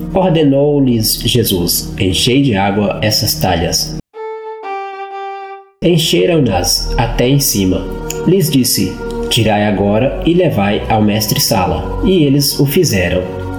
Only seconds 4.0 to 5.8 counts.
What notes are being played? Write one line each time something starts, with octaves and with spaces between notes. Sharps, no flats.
A4
G4
G4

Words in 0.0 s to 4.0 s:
Ordenou-lhes Jesus: Enchei de água essas talhas.